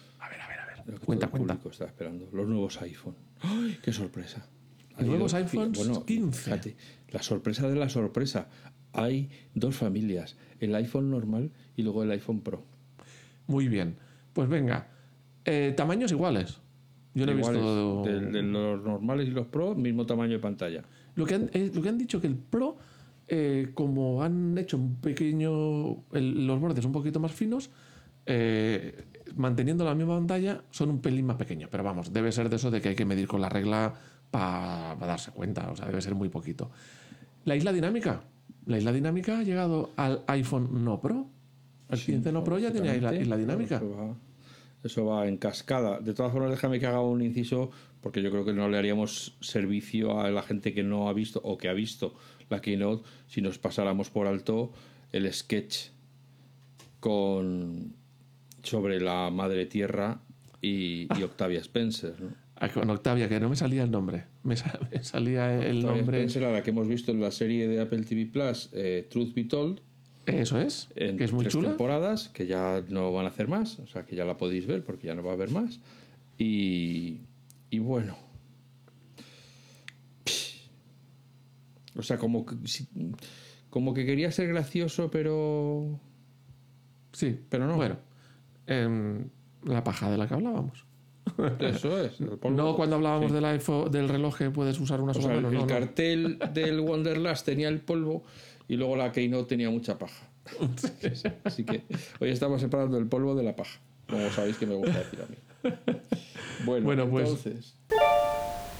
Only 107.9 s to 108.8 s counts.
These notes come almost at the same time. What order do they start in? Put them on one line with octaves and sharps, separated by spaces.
A4 A5 F5 D5